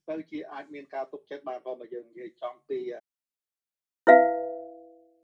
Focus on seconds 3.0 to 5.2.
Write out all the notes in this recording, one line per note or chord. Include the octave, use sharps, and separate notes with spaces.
E4 B4 E5 F5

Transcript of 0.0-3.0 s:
ទៅជាអាចមានការទុកចិត្តបានក៏មកយើងនិយាយចំពី